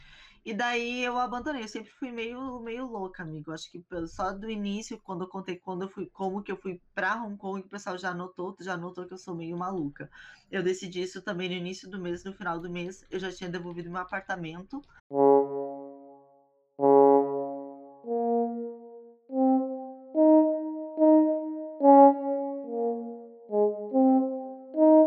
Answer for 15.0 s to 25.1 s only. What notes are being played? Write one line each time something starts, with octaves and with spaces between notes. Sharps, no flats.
C#3
C#3
A#3
C4
D#4
D#4
C#4
A#3
G#3
C4
D#4